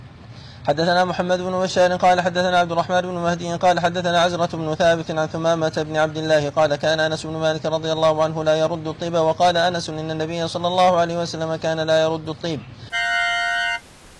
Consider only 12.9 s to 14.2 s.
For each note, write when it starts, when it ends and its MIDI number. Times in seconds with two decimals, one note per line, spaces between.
12.93 13.75 77
12.93 13.75 82
12.93 13.75 90
12.93 13.75 91